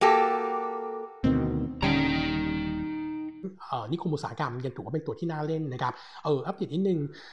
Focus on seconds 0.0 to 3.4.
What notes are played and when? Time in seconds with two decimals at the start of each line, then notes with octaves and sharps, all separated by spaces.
0.01 A#3 F#4 G4 A4
1.24 D2 B2 D#3 C4
1.82 D#1 D3 G3 C#4 D#4 G5 A#5 D7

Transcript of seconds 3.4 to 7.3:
เอ่อนิคมอุตสาหกรรมยังถือว่าเป็นตัวที่น่าเล่นนะครับ เออ อัปเดตนิดนึง